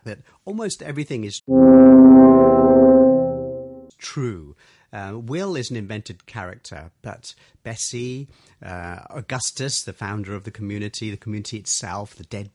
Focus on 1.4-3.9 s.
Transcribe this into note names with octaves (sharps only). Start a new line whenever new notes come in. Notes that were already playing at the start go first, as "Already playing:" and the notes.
E2 C3 C4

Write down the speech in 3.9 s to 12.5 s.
true. Uh, Will is an invented character, but Bessie, uh, Augustus, the founder of the community, the community itself, the dead